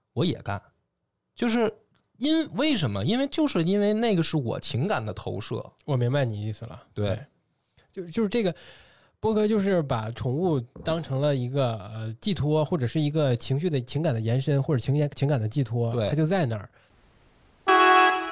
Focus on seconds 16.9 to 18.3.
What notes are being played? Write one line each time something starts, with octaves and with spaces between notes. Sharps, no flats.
E4 F#4 G#4